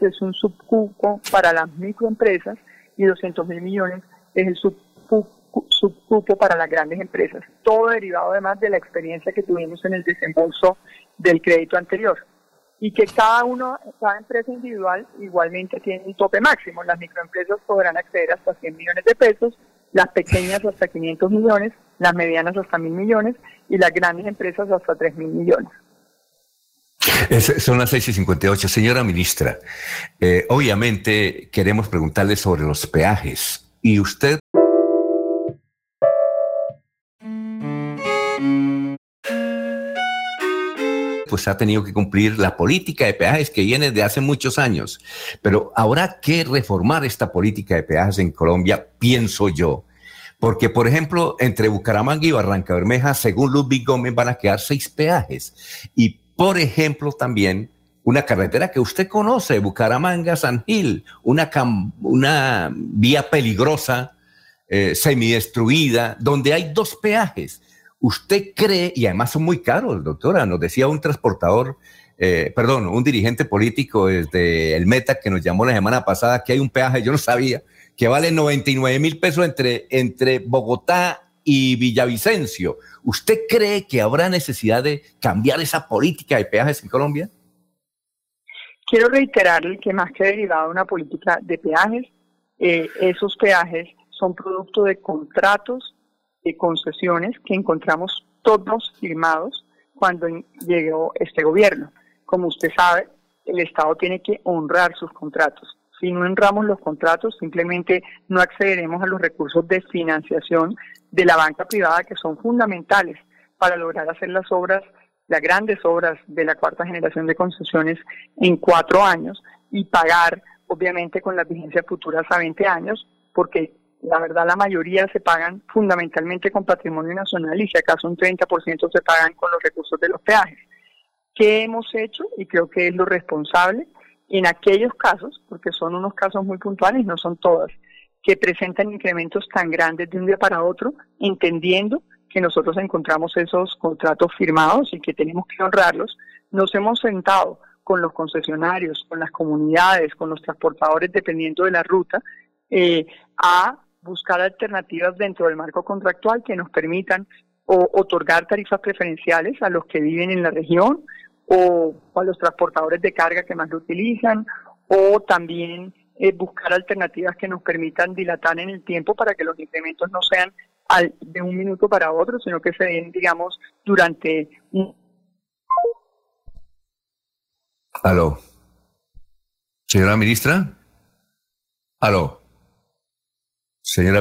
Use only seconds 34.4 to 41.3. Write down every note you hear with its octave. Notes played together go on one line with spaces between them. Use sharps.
E4 F4 G4 B4 D5 E5
C#5 D5 E5
A3
D3
G#4 C#5
C#3 C#4
A#3 C#5
F#5
D#4 F#4
C#4 A4 C5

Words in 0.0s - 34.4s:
es un subcupo para las microempresas y 200 mil millones es el subcupo, para las grandes empresas. Todo derivado además de la experiencia que tuvimos en el desembolso del crédito anterior. Y que cada uno, cada empresa individual igualmente tiene un tope máximo. Las microempresas podrán acceder hasta 100 millones de pesos, las pequeñas hasta 500 millones, las medianas hasta 1.000 millones y las grandes empresas hasta 3.000 millones son las 6 y 58. Señora ministra, eh, obviamente queremos preguntarle sobre los peajes. Y usted